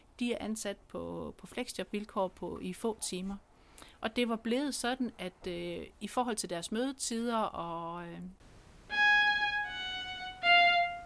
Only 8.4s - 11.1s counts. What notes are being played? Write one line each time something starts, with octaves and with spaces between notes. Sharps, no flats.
G#5
F#5
F5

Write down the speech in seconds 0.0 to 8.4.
de er ansat på, på flexjob-vilkår på, i få timer. Og det var blevet sådan, at øh, i forhold til deres mødetider og, øh,